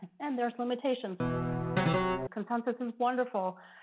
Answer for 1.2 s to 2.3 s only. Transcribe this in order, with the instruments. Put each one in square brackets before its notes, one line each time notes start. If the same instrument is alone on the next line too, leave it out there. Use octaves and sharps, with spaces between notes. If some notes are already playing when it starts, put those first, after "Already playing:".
Already playing: [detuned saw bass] B2 [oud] E3
[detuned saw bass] C3 [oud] F#3
[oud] E3
F#3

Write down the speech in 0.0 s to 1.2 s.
and there's limitations.